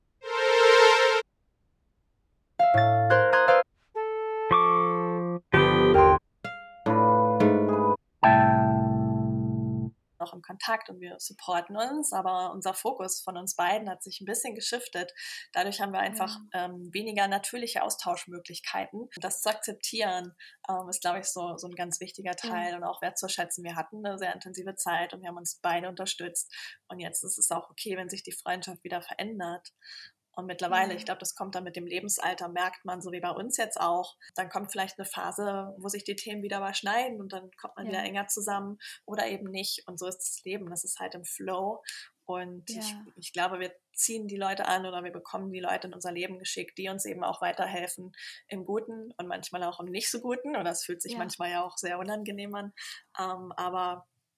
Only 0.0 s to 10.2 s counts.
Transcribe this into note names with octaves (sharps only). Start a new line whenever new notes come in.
A4 A#4 C5
E5 F5
A2 A6
A#4 C5 C6 F#6 G#6
A#5 C6 D#6 F#6 G#6
B4 C5 D5 F5 E6 F6
A4
F3 C#6 D6
G1 F3 B3 G4
D#2 A#4 G5 C6
F5
A2 D4 F4 B4
G#2 A3
G#4 B4
C2 A2 E5 G5 A5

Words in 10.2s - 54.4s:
noch im Kontakt und wir supporten uns. Aber unser Fokus von uns beiden hat sich ein bisschen geschiftet. Dadurch haben wir einfach mhm. ähm, weniger natürliche Austauschmöglichkeiten. Das zu akzeptieren ähm, ist, glaube ich, so, so ein ganz wichtiger Teil und auch wertzuschätzen. Wir hatten eine sehr intensive Zeit und wir haben uns beide unterstützt. Und jetzt ist es auch okay, wenn sich die Freundschaft wieder verändert. Und mittlerweile, ich glaube, das kommt dann mit dem Lebensalter, merkt man, so wie bei uns jetzt auch. Dann kommt vielleicht eine Phase, wo sich die Themen wieder überschneiden und dann kommt man ja. wieder enger zusammen oder eben nicht. Und so ist das Leben. Das ist halt im Flow. Und ja. ich, ich glaube, wir ziehen die Leute an oder wir bekommen die Leute in unser Leben geschickt, die uns eben auch weiterhelfen im Guten und manchmal auch im nicht so Guten. Oder es fühlt sich ja. manchmal ja auch sehr unangenehm an. Ähm, aber